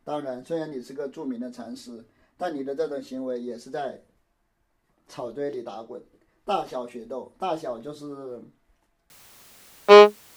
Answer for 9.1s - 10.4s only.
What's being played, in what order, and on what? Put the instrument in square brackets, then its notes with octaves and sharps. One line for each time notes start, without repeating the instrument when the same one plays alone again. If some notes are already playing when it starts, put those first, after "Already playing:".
[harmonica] G#3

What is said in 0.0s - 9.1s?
当然，虽然你是个著名的禅师，但你的这种行为也是在草堆里打滚。大小雪豆，大小就是